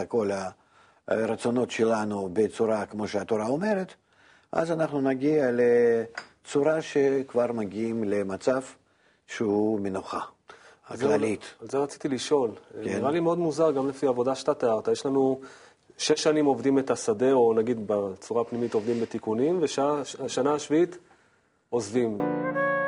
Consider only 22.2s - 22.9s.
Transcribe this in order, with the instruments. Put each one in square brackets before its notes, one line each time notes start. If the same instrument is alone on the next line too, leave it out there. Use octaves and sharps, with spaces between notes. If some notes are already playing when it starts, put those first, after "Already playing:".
Already playing: [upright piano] D3 F3 A#3 D4 F#4 [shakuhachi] B4
[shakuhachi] C5
C#5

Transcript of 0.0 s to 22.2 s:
כל הרצונות שלנו בצורה כמו שהתורה אומרת, אז אנחנו נגיע לצורה שכבר מגיעים למצב שהוא מנוחה הכללית. על זה רציתי לשאול. כן. נראה לי מאוד מוזר, גם לפי העבודה שאתה תיארת. יש לנו שש שנים עובדים את השדה, או נגיד בצורה הפנימית עובדים בתיקונים, ושנה השביעית עוזבים.